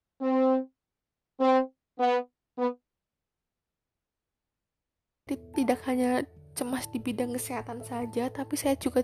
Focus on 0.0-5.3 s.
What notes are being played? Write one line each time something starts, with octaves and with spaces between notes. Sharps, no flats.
C4
C4
B3
B3